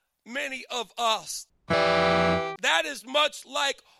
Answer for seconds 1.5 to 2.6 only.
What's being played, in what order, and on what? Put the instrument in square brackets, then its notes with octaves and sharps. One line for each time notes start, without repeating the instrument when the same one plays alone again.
[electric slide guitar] F2 D5 [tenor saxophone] E3 [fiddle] G4